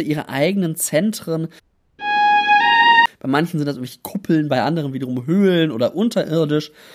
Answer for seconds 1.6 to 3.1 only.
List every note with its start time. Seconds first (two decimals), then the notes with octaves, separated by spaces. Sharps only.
2.03 G#5
2.60 A#5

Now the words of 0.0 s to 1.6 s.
ihre eigenen Zentren.